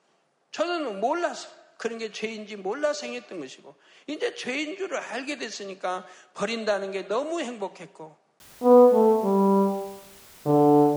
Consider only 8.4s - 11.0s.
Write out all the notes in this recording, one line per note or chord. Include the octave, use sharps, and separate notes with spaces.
B3
A3
G3
D3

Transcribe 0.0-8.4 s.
저는 몰라서 그런 게 죄인지 몰라서 행했던 것이고, 이제 죄인 줄을 알게 됐으니까 버린다는 게 너무 행복했고,